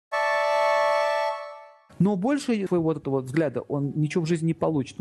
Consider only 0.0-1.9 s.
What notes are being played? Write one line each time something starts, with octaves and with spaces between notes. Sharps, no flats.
D5 E5 A5 C#6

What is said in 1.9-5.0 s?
Но больше своего вот этого взгляда он ничего в жизни не получит.